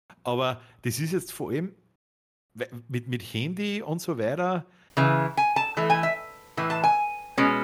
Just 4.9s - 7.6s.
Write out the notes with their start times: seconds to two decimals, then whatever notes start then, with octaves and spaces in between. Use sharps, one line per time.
4.97 C#3 E3
5.37 G#5
5.56 A5
5.77 E3 A3
5.90 G#5
6.03 E5
6.57 A2 E3
6.70 A5
6.84 G#5
7.38 B2 G#3 C#4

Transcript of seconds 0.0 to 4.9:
Aber das ist jetzt vor allem mit, mit Handy und so weiter,